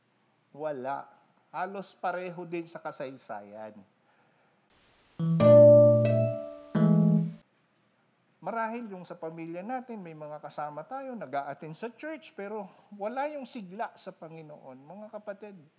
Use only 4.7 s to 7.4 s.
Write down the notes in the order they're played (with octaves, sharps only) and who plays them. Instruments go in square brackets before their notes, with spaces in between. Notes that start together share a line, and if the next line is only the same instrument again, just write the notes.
[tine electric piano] E3
[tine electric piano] A#2 A3 [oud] D4
[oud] E5
[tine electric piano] E3 G#3 A3